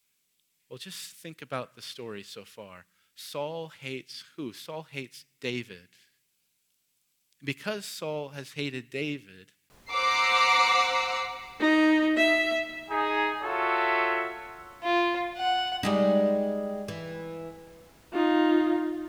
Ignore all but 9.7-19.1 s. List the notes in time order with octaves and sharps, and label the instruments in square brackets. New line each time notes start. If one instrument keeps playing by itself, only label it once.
[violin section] C5 F#5 A#5 D6 E6 C7
[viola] D#4
E5
[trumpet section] D#4 G#4
F4 F#4 A4 C#5 E5
[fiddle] F4
F#5
[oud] G3 G#3 D#4
E3
[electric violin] D#4 F4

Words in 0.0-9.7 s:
Well, just think about the story so far. Saul hates who? Saul hates David. Because Saul has hated David,